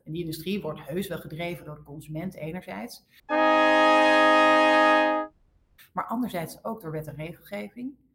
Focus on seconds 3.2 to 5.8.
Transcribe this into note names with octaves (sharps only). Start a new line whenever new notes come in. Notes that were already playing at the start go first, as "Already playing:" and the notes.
C4 D#4 G#4 G#5